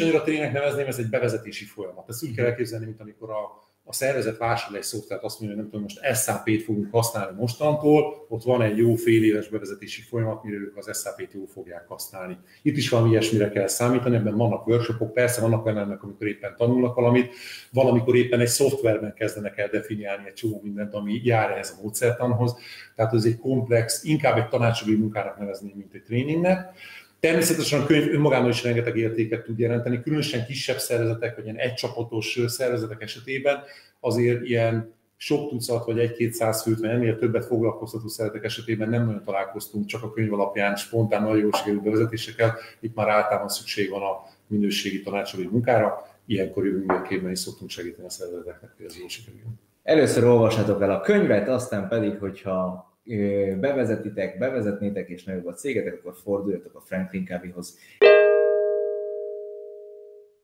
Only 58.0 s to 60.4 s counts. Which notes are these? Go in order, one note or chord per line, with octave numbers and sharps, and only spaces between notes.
G#4 A#4 D#5